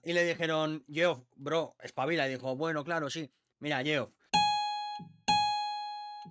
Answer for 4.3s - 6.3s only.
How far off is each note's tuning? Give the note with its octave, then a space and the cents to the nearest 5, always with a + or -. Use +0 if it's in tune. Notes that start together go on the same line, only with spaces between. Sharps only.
G#5 +5
G#5 +5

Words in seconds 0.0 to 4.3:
Y le dijeron, Geoff, bro, espabila. Y dijo, bueno, claro, sí. Mira, Geoff,